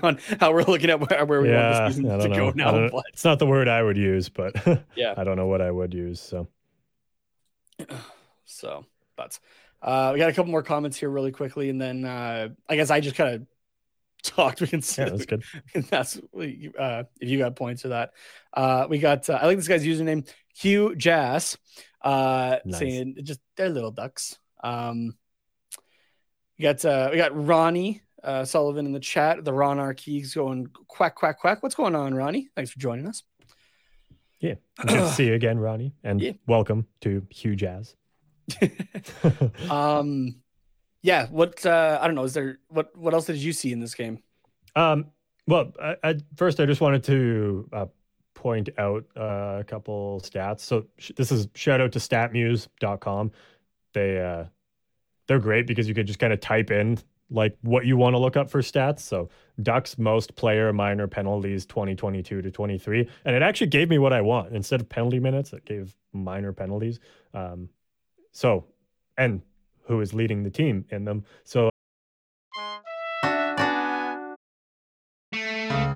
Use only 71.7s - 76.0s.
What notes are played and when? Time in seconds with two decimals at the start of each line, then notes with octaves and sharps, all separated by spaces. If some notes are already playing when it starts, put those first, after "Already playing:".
72.54 G#3 C6
72.86 E5
73.23 D4 F#4
73.57 B3 D4 F#4 D5 G#5
75.34 A3
75.70 C#2 C#3